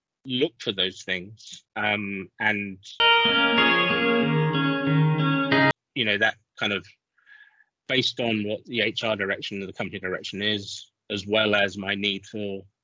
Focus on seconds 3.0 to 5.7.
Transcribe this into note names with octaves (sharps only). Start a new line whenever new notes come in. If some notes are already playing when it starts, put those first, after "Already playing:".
Already playing: A#4 D#5
A#3 C#4
F3 G#4 C#5
A#3 C#4
D#3
C#4
D#3
C#4
C#3 D#4 G#4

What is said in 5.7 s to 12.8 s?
you know that kind of based on what the hr direction of the company direction is as well as my need for